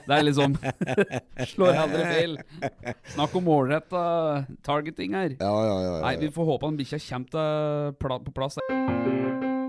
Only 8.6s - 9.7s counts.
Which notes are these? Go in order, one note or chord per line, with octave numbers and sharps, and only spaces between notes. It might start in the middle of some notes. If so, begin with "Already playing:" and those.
Already playing: C5
C4
A#2
C3
C4
C4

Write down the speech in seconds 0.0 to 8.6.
Det er liksom Slår aldri feil. Snakk om målretta targeting her. Ja, ja, ja, Nei. Vi får håpe han bikkja kommer pla på plass.